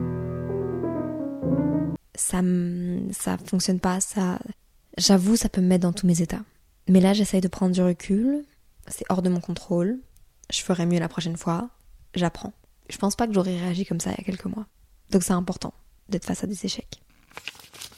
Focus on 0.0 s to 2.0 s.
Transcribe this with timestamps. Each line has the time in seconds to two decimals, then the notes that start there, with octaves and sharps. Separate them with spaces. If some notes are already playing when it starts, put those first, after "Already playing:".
Already playing: E2 B2
0.49 G4
0.61 F#4
0.72 F4
0.83 E4
0.95 D#4
1.19 C#4
1.42 E2 C#3 E3 C4
1.51 C#4
1.58 D4
1.73 D#4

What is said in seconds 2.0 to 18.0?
Ça, ça fonctionne pas, ça. J'avoue, ça peut me mettre dans tous mes états. Mais là, j'essaye de prendre du recul. C'est hors de mon contrôle. Je ferai mieux la prochaine fois. J'apprends. Je pense pas que j'aurais réagi comme ça il y a quelques mois. Donc c'est important d'être face à des échecs.